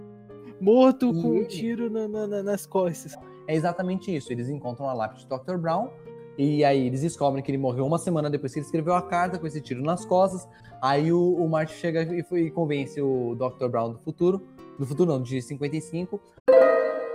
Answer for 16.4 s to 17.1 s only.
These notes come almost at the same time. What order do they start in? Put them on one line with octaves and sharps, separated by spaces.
C5 E5 A#4 D#5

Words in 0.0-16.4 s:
Morto com um E- tiro na- na- na- nas costas. É exatamente isso. Eles encontram a lápide do Dr. Brown. E aí eles descobrem que ele morreu uma semana depois que ele escreveu a carta com esse tiro nas costas. Aí o, o Martin chega e, e convence o Dr. Brown do futuro, do futuro não, de 55,